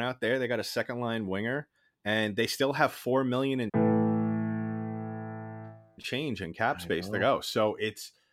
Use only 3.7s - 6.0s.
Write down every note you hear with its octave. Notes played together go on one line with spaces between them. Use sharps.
A2 E3 A3